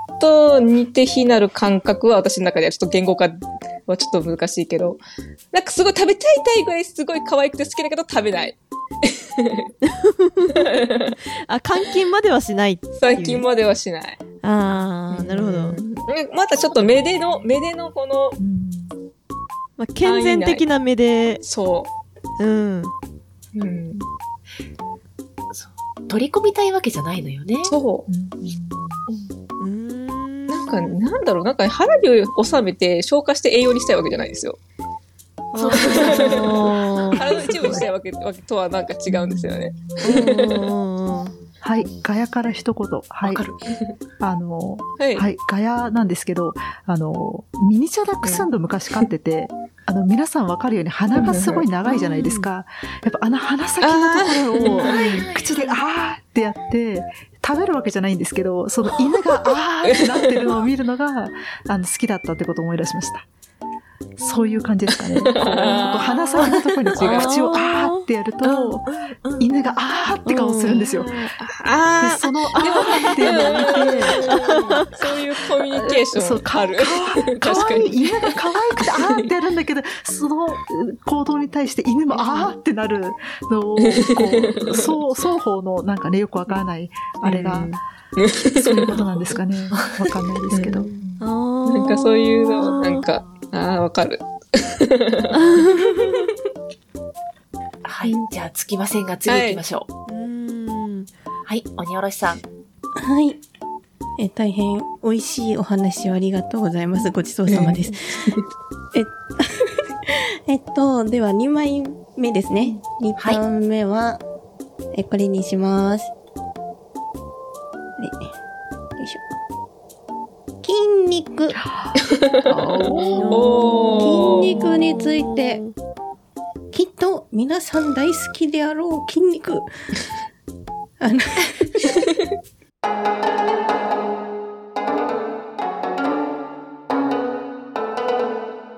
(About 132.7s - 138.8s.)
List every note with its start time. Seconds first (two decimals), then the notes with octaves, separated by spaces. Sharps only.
132.84 G#3 G#4
133.05 G#3 G#4
133.23 A4
133.26 G#3 G#4
133.38 G#4
133.48 A3 A4
133.69 G#3 G#4
133.91 G#3 G#4
134.76 G#3 G#4
134.87 D3 D4
134.98 B3
135.09 A3
135.59 G#4
135.62 F#3 F#4
135.83 F#3 F#4
135.98 C#4
136.04 D3 D4
136.90 C#3 C#4
137.11 B3
137.76 A3
137.97 B3
138.08 B3
138.19 A3